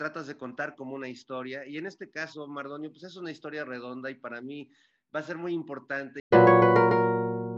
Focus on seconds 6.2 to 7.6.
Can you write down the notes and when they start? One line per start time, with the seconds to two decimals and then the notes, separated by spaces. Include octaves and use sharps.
6.32 A#2 F#3 B4
6.47 C#5
6.62 B4
6.76 A#4
6.91 A#4